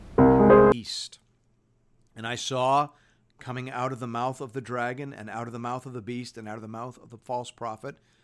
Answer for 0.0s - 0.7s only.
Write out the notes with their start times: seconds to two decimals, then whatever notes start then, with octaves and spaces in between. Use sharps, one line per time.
0.18 C2 A#4
0.39 G#3
0.50 G#4 C5